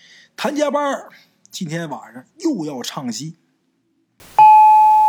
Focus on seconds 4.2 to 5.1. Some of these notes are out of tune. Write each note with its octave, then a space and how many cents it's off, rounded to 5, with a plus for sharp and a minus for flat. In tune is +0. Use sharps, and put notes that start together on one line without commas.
A5 -40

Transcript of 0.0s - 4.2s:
谭家班今天晚上又要唱戏。